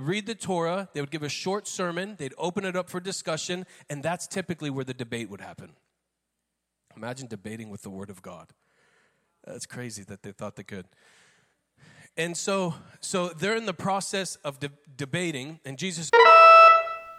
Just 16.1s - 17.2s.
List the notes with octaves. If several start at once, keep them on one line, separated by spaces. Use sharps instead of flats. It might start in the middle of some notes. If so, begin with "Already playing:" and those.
A#4
B5
E5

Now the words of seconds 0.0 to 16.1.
read the Torah, they would give a short sermon, they'd open it up for discussion, and that's typically where the debate would happen. Imagine debating with the Word of God. That's crazy that they thought they could. And so, so they're in the process of de- debating, and Jesus